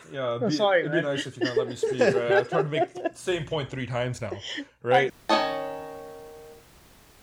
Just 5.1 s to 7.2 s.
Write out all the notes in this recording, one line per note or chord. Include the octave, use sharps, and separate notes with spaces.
D#3 C#4 C#5 D#5 A5